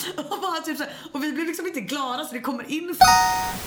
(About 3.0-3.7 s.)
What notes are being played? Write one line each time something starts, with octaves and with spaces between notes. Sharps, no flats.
F#5 A#5 D#6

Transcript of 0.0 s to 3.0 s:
Och, bara typ så här, och vi blev liksom inte glada så det kommer in